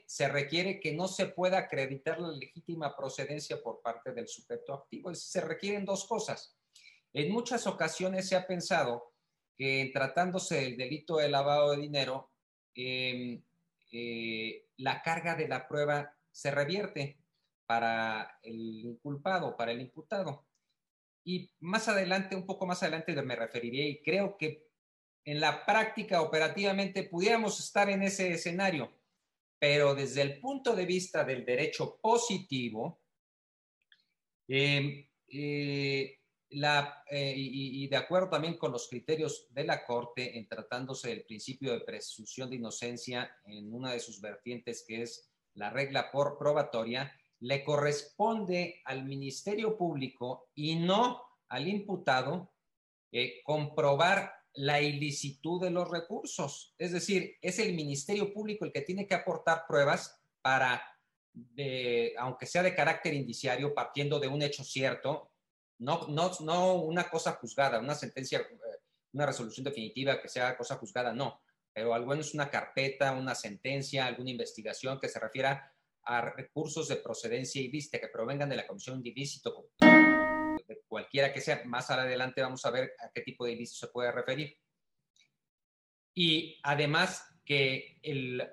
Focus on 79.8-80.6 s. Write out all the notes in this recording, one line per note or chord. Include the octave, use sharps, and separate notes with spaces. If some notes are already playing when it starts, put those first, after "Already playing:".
D#4